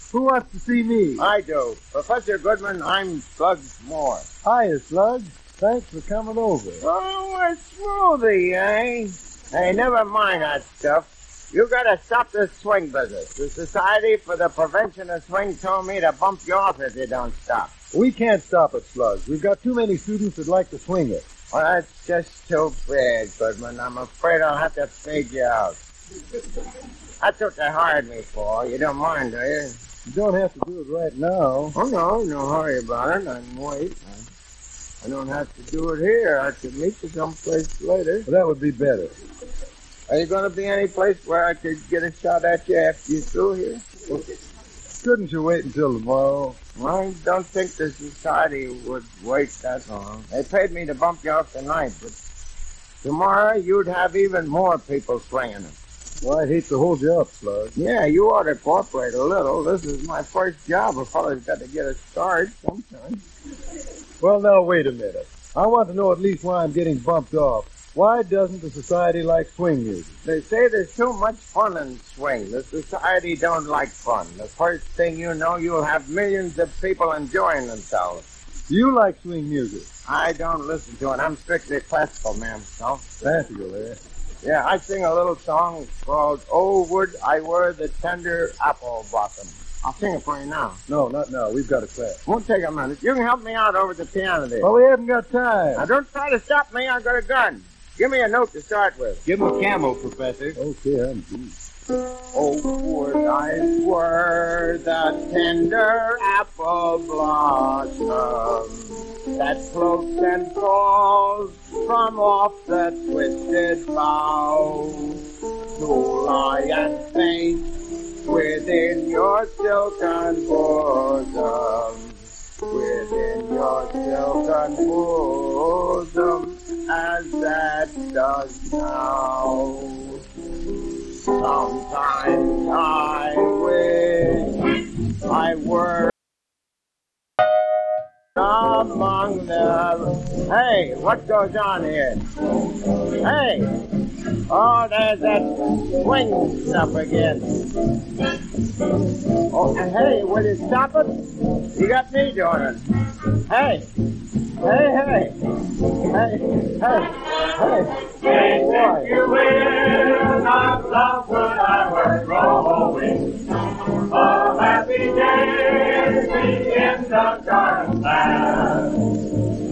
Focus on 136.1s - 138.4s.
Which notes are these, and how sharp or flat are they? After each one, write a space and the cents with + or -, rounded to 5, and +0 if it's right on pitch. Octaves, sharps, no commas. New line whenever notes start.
D#5 +0 F#5 -25